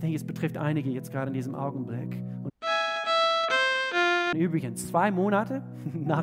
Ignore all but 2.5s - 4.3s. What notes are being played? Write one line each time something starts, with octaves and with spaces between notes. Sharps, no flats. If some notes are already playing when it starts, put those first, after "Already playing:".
E5 G#5
E5
C5
F4